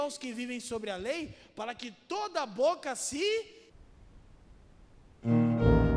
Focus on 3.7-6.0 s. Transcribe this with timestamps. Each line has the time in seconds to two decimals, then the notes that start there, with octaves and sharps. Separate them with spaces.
5.24 A#2 D#3
5.59 A1 D#2 A#4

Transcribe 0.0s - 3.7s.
aos que vivem sobre a lei, para que toda boca se